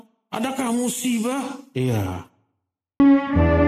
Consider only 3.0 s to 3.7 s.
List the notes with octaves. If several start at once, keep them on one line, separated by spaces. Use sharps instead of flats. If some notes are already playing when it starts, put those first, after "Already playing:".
Already playing: C#4
E2 D4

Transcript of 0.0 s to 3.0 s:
Adakah musibah? Iya.